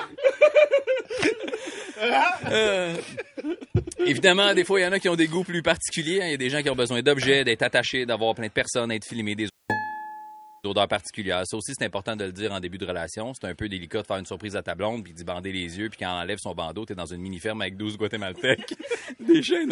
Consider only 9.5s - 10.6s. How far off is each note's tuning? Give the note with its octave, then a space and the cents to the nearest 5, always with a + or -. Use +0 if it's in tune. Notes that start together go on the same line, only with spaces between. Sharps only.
A5 -45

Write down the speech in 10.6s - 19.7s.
odeurs particulières. Ça aussi, c'est important de le dire en début de relation. C'est un peu délicat de faire une surprise à ta blonde, puis d'y bander les yeux, puis quand elle enlève son bandeau, t'es dans une mini-ferme avec 12 guatémaltèques, des chaînes